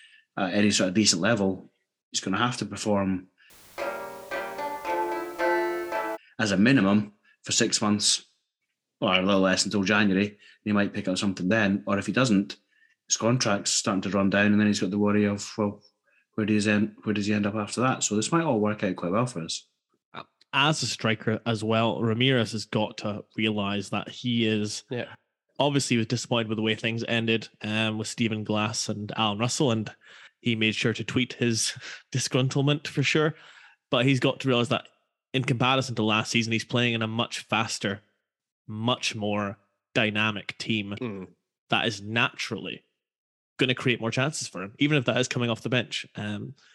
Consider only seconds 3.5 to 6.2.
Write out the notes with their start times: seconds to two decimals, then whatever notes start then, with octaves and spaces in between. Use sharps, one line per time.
3.78 C#3 G3 A#3
4.31 C#3 G3 A#3 G4
4.58 D4
4.85 D3 F3 A3
5.11 E4
5.39 D3 F3 A3
5.92 E3 A3 E4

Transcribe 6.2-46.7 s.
as a minimum for six months or a little less until January. He might pick up something then, or if he doesn't, his contract's starting to run down, and then he's got the worry of well, where does he end? Where does he end up after that? So this might all work out quite well for us. As a striker as well, Ramirez has got to realize that he is. Yeah. Obviously, was disappointed with the way things ended um, with Stephen Glass and Alan Russell, and he made sure to tweet his disgruntlement for sure. But he's got to realize that in comparison to last season, he's playing in a much faster, much more dynamic team mm. that is naturally going to create more chances for him, even if that is coming off the bench. Um,